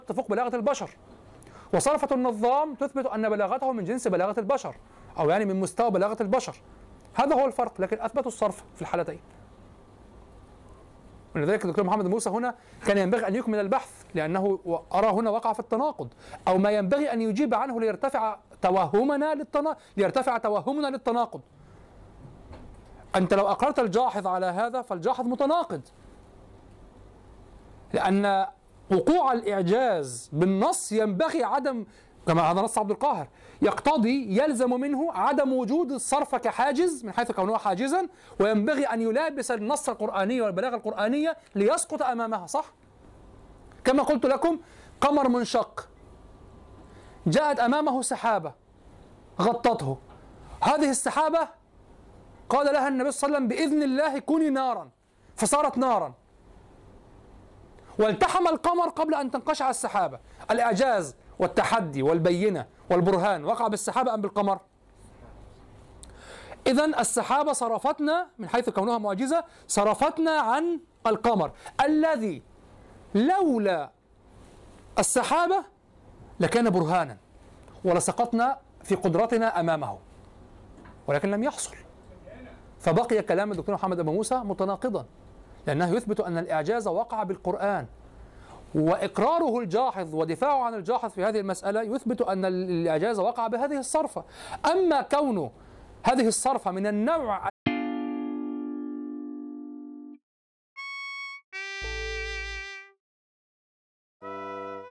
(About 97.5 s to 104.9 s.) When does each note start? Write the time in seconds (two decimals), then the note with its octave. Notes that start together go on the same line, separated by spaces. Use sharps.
97.67 B3 D4 F4 G#4 F5
100.77 C#6
101.54 G4
101.82 A1 A4
104.23 G2 B4 E5